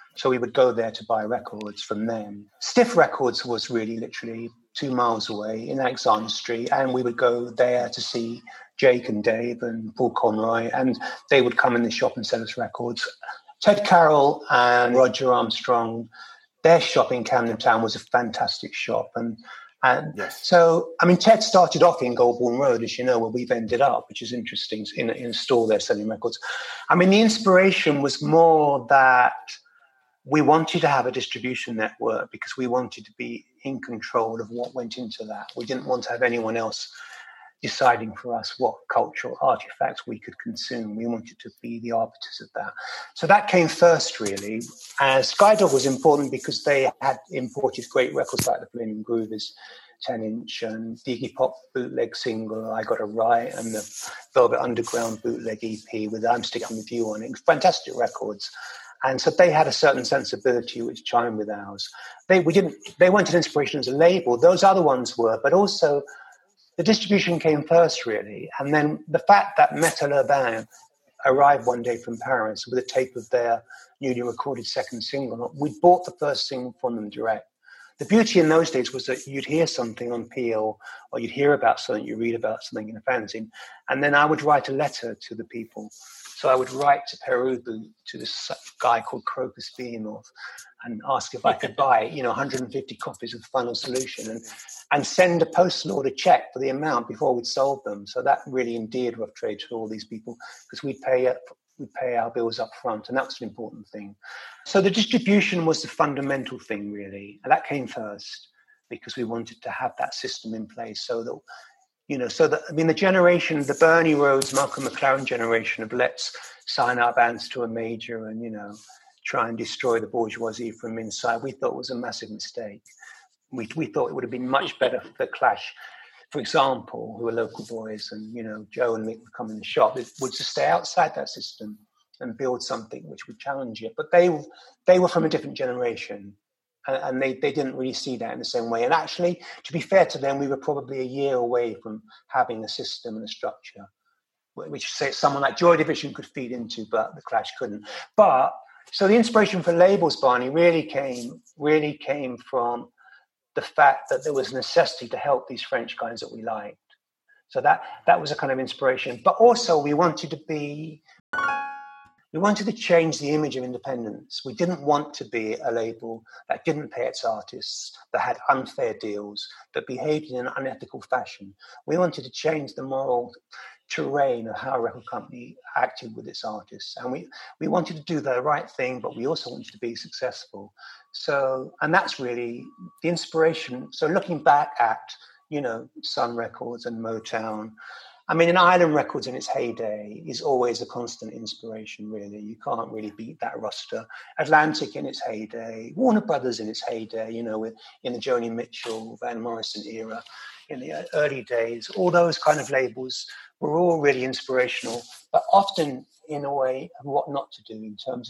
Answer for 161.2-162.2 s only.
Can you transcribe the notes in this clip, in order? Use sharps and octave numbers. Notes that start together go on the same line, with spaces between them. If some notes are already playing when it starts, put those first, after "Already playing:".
G#5 C#6 F6 F#6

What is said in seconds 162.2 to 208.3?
we wanted to change the image of independence. We didn't want to be a label that didn't pay its artists, that had unfair deals, that behaved in an unethical fashion. We wanted to change the moral terrain of how a record company acted with its artists. And we, we wanted to do the right thing, but we also wanted to be successful. So, and that's really the inspiration. So, looking back at, you know, Sun Records and Motown, I mean, an Island Records in its heyday is always a constant inspiration, really. You can't really beat that roster. Atlantic in its heyday, Warner Brothers in its heyday, you know, with in the Joni Mitchell, Van Morrison era, in the early days, all those kind of labels were all really inspirational, but often in a way what not to do in terms